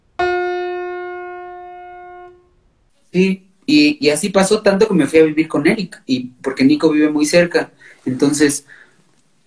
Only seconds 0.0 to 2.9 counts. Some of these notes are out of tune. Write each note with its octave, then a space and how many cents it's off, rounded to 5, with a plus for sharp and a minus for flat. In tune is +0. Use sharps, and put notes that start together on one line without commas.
F4 +40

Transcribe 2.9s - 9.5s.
Sí, y, y así pasó tanto que me fui a vivir con Eric, y porque Nico vive muy cerca. Entonces,